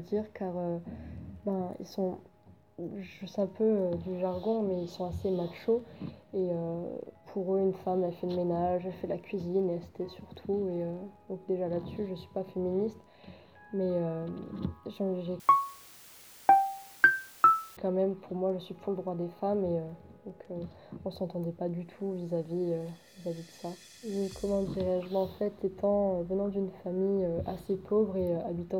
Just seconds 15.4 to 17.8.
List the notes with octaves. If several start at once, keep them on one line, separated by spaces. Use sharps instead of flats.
C#6
G5
G6
E6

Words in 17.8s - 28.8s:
quand même, pour moi, je suis pour le droit des femmes, et euh, donc euh, on s'entendait pas du tout vis-à-vis euh, vis-à-vis de ça. Comment dirais-je En fait, étant venant d'une famille assez pauvre et habitant